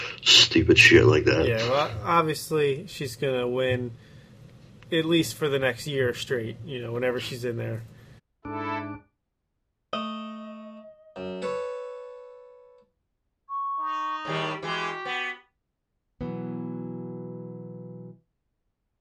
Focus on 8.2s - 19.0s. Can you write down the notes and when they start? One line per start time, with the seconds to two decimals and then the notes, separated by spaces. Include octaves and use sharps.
8.45 G#2 D4 E4 A4
9.93 A3 D#5
11.16 F#2
11.42 A4 B4 C#5
13.48 C#6
13.78 D#4
14.25 A2 D#3 G3 G#4
14.62 E3 G#3 F#4 G4
15.05 B3
16.21 B2 E3 F#3 B3